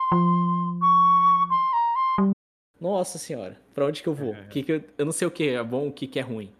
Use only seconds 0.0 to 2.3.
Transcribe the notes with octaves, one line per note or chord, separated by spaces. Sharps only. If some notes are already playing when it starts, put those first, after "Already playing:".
Already playing: C6
F3
C#6
C6
A#5
C6
G3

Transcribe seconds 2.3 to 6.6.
Nossa senhora, para onde que eu vou? É. Que que eu, eu não sei o que é bom, o que, que é ruim,